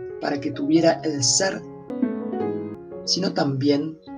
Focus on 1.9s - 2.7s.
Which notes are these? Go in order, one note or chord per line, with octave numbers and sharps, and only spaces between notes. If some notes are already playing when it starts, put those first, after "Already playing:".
Already playing: G#2 B3 C#4
A3
B3
F#4
G#2 E3 G#4